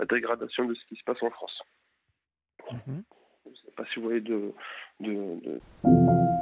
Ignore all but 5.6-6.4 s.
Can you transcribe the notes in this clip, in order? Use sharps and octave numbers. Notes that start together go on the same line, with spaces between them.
F2 C3 E3 F5
F5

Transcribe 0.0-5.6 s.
dégradation de ce qui se passe en France. Mhm. Je ne sais pas si vous voyez de, de,